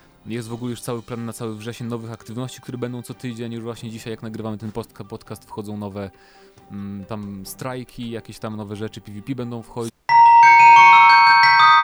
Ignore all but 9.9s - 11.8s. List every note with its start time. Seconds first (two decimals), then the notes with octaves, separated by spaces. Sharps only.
10.09 A#5 B6
10.26 A#5
10.43 G6 C#7
10.59 A#5 D#7
10.76 C#6 C#7
10.93 E6
11.09 G6
11.27 G6
11.43 G6 B6
11.60 D#6